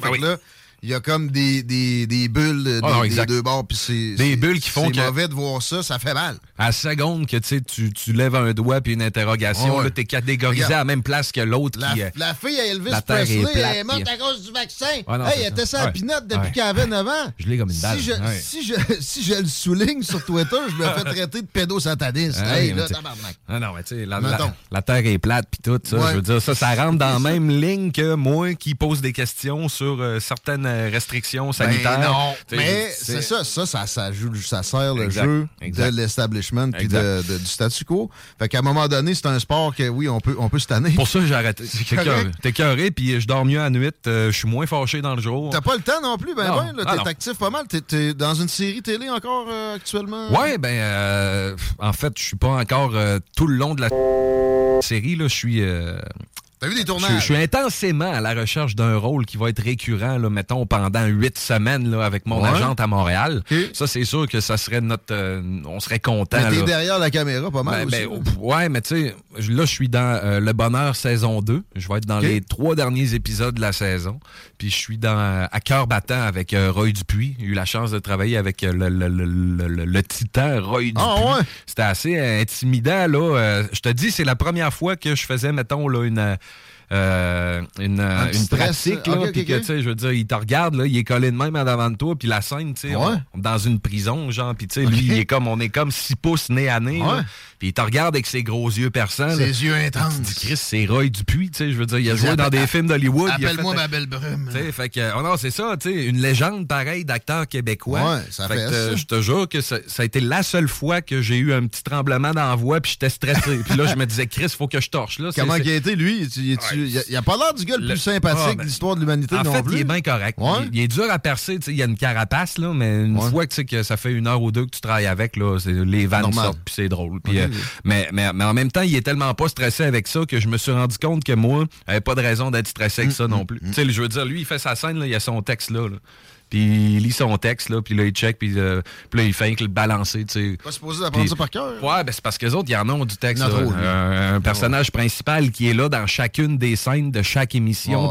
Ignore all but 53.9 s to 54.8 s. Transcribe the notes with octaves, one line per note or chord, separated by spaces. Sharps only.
C3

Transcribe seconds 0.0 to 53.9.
Fait Ah que là, il y a comme des, des, des bulles euh, Ah des, non, des deux bords. puis c'est Des c'est- bulles qui font C'est que- mauvais de voir ça, ça fait mal. À la seconde que tu, sais, tu tu lèves un doigt puis une interrogation, Ouais. là, t'es catégorisé Regarde. à la même place que l'autre La, qui... euh, la fille à Elvis est Presley, plate, elle est morte puis- à cause du vaccin. Ouais, non, hey, c'est elle était sa Ouais. pinotte depuis qu'elle avait 9 ans. Je l'ai comme une balle. Si je, si, je, si je le souligne sur Twitter, je me fais traiter de pédosataniste. Ah, hey, là, tu- tabarnak. Ah non, mais tu sais, la, Mettons. la- la terre est plate puis tout ça. Je veux dire, ça, ça rentre dans la même ligne que moi qui pose des questions sur euh, certaines restrictions sanitaires. Ben non, Tu sais, mais c'est ça, ça, ça, ça, joue, ça sert le Exact, jeu exact. de l'establishment puis de, du statu quo. Fait qu'à un moment donné, c'est un sport que, oui, on peut, on peut se tanner. Pour ça, j'ai arrêté. T'es écœuré, puis je dors mieux à nuit. euh, je suis moins fâché dans le jour. T'as pas le temps non plus, ben Non. ben, Ah, t'es non. actif pas mal. T'es, dans une série télé encore euh, actuellement? Ouais, ben, euh, en fait, je suis pas encore euh, tout le long de la